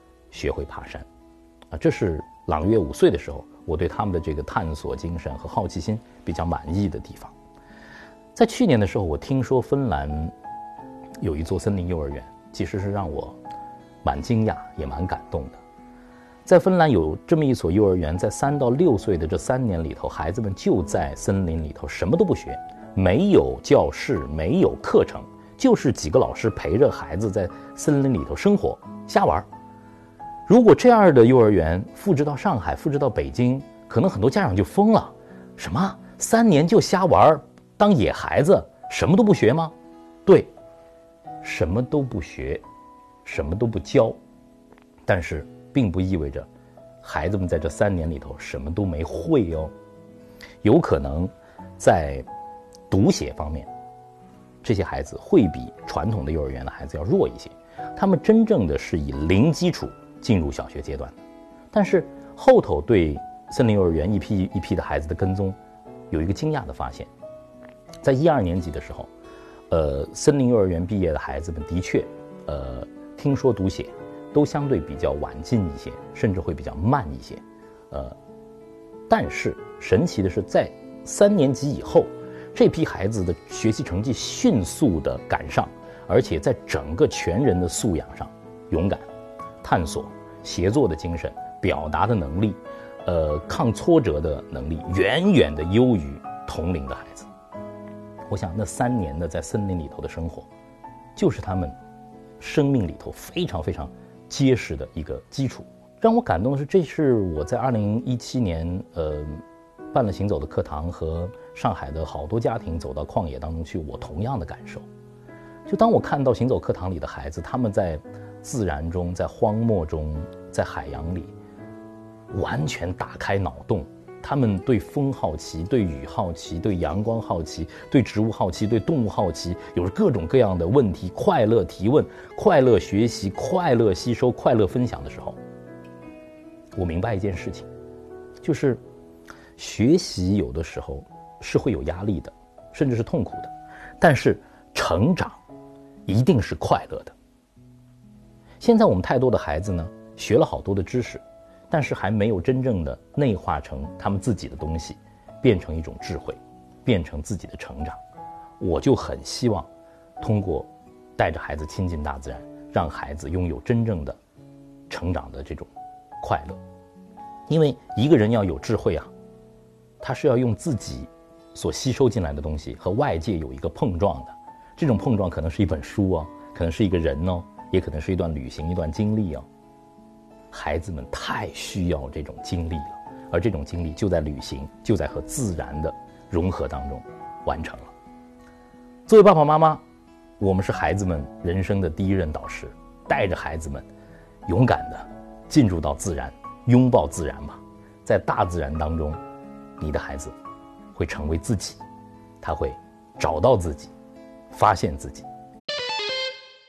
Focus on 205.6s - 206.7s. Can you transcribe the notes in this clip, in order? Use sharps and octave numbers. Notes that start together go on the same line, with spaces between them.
D5
B4
A5
G#4
C5